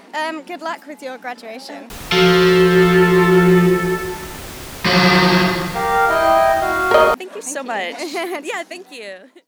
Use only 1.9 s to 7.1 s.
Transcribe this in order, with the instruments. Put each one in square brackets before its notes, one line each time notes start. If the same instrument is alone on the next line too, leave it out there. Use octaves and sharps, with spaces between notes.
[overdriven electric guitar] F3 [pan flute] F#4 [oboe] A4
[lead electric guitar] F3 F#3
[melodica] G4 A#4 F5
E4 D#5 G5
F#4 F5
[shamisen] A#4 D#5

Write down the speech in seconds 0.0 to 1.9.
Um, good luck with your graduation.